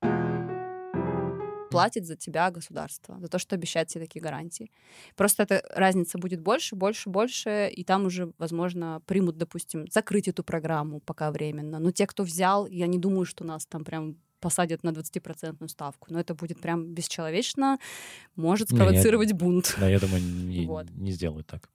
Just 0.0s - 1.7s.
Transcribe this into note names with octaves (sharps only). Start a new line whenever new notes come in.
E2 B2 G#3 F4
F#4
F2 C3 E3 G3
G#4
G4
G#4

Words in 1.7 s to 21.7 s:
платит за тебя государство, за то, что обещает тебе такие гарантии. Просто эта разница будет больше, больше, больше, и там уже, возможно, примут, допустим, закрыть эту программу пока временно. Но те, кто взял, я не думаю, что нас там прям посадят на 20% ставку. Но это будет прям бесчеловечно, может спровоцировать не, я, бунт. Да, я думаю, не, вот. не сделают так.